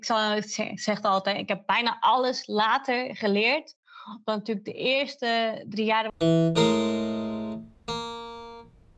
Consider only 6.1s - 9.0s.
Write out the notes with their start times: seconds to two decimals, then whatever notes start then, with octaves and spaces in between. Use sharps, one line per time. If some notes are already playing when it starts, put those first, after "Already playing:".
6.21 E3
6.56 A2 G#3 A#4 C6
7.88 A#3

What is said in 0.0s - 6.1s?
zal, ik zeg altijd, ik heb bijna alles later geleerd. Want natuurlijk de eerste drie jaren,